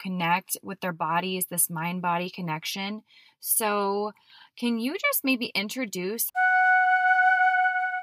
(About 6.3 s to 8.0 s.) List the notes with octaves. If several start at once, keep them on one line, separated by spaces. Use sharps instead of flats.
F#5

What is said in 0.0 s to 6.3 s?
connect with their bodies, this mind body connection. So, can you just maybe introduce